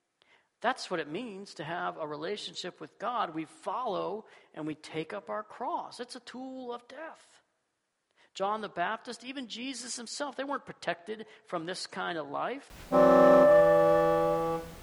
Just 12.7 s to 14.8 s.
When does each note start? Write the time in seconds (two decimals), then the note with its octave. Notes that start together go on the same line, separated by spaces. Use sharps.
12.92 E3 F#3 C4 D5
13.46 E3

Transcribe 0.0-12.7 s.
That's what it means to have a relationship with God. We follow and we take up our cross. It's a tool of death. John the Baptist, even Jesus himself, they weren't protected from this kind of life.